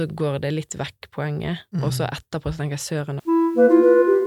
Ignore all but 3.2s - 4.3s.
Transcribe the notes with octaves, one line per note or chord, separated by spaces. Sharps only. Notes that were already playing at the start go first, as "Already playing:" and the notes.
E4
A#3 B4
E4 F4
B4
G4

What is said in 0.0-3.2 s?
så går det litt vekk poenget, Mm. og så etterpå så tenker jeg søren